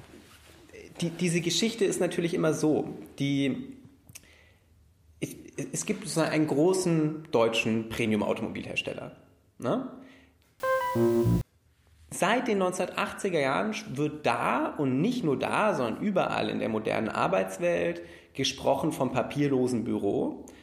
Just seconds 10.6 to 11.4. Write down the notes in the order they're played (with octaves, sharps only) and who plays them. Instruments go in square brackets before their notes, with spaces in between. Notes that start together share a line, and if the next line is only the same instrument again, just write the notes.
[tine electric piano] C5
B5
A#2
A#1